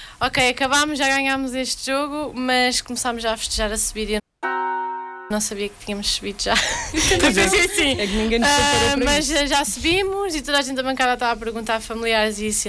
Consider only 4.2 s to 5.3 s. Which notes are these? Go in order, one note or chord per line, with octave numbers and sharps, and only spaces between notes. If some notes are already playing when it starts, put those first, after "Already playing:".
C4 F#4 G5 A#5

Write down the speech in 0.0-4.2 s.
ok, acabámos, já ganhámos este jogo, mas começámos já a festejar a subir e eu